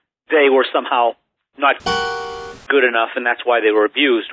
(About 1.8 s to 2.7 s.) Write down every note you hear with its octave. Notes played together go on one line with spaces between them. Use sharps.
F#4 G4 A#4 F5 F#5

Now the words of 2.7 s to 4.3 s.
good enough and that's why they were abused